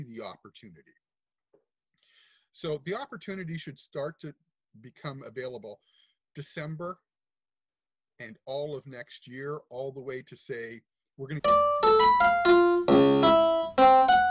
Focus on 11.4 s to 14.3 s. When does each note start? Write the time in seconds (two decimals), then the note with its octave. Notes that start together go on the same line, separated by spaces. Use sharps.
11.45 D5
11.83 A4
12.00 B5
12.20 F5
12.45 F4
12.88 C#2
13.23 E4
13.78 C4
14.09 F#5